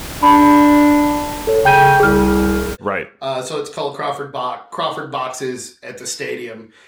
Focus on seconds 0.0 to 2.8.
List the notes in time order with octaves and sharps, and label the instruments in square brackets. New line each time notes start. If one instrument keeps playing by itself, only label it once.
[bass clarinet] D4 [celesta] B5
[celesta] A4 C#5
[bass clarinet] C#3 [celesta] G5 G6 D#7
[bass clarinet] C2 [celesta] G#4 F6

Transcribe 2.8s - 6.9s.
Right. Uh, so it's called Crawford box. Crawford boxes at the stadium.